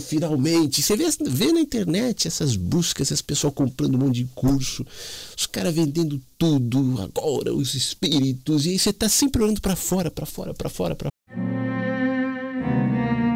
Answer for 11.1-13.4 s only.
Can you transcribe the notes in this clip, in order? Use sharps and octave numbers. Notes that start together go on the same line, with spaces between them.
A#2 F#3 A3 C4
D2 C3 D#3 G3 A#3 B3
A#3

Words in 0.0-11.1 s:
finalmente. Você vê, vê na internet essas buscas, essas pessoas comprando um monte de curso, os caras vendendo tudo, agora os espíritos, e aí você tá sempre olhando para fora, para fora, para fora, para